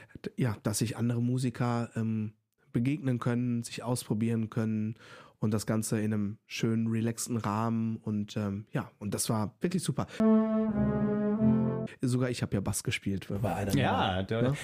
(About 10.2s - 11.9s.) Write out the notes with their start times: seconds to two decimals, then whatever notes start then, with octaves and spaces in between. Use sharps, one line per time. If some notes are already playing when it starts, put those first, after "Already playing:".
Already playing: A3
10.73 D2 C3 G#3
11.40 F2 C3 A3